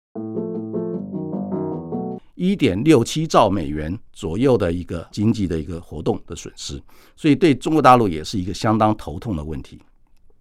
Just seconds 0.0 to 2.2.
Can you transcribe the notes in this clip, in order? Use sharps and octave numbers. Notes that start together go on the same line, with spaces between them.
A2
F3 A3
A2
F3 A3
G1
F#2 D#3
G1
F#2 D#3
E2
B2 F#3 A3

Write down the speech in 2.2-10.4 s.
一点六七兆美元左右的一个经济的一个活动的损失。所以，对中国大陆也是一个相当头痛的问题。